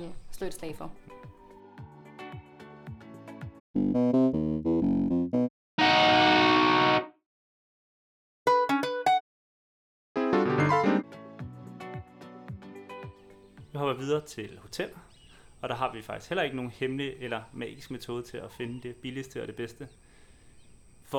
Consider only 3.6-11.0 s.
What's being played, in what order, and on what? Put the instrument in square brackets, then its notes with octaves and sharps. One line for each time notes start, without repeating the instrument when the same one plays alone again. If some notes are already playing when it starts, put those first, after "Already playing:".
[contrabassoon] G1
B2
C3
D#2
E2
F#1
F2
B2
[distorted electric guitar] D#4 F#4
[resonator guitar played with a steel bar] B4
C#4
B4
F#5
[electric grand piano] C4 E4 G#4
G3 D4 F4 F#4 A4
B2 D3 G4
G1 D3 D#4 C7
A4 F5 B5 C6
G3 G#3 A#3 C4 D4 D#4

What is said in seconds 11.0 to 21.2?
Vi hopper videre til hoteller. Og der har vi faktisk heller ikke nogen hemmelig eller magisk metode til at finde det billigste og det bedste. For